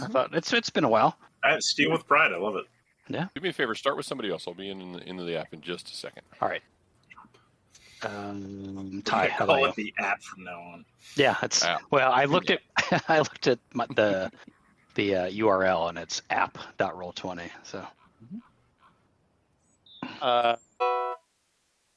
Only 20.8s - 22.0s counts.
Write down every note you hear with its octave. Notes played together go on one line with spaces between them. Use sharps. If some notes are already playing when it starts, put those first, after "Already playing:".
Already playing: F#4 B4 E5